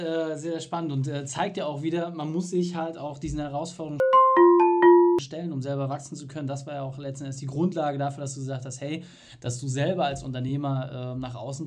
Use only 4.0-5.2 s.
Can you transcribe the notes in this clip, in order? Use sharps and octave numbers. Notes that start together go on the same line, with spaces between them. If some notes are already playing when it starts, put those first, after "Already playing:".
Already playing: C5
C6
F4
A5
F4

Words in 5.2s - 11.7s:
stellen, um selber wachsen zu können. Das war ja auch letztendlich die Grundlage dafür, dass du gesagt hast, hey, dass du selber als Unternehmer äh, nach außen